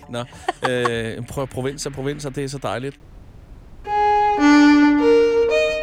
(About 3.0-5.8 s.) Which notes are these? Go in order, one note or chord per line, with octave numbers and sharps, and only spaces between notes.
G#4
D4
A#4
D#5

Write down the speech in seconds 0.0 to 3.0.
Nå. Øh, prøv provinser, provinser, det er så dejligt.